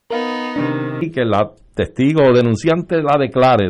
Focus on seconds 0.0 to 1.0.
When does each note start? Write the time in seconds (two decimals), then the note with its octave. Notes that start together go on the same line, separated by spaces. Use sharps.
0.11 B3 D#4 A#4 F5
0.56 C3 D#3 D4